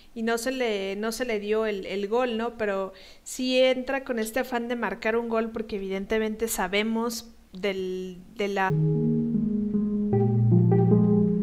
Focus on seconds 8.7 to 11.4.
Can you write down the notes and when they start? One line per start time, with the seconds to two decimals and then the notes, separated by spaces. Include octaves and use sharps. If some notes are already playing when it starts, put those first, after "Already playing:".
Already playing: D#3 G#4
8.95 A#3
9.34 G#3
9.74 G#3
10.12 A#2 G4
10.52 F3 F4
10.72 G4
10.91 G#3 G#4